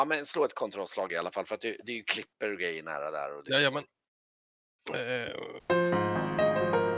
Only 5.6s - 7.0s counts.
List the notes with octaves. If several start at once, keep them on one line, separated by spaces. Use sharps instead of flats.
F3 C5
G#2
G#1
G#3 D#5
F3 C5
A#4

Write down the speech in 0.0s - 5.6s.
men slå ett kontrollslag i alla fall för att det, det är ju klipper och grejer nära där. Och det, Jajamän. Eh,